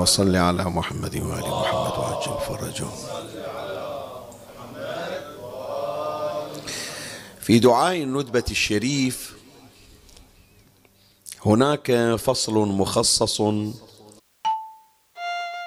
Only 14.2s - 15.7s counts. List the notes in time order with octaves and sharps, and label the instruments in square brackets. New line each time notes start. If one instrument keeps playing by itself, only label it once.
[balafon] A5
[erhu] F5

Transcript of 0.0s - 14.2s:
صل على محمد وآل محمد وعجل فرجهم. في دعاء الندبة الشريف هناك فصل مخصص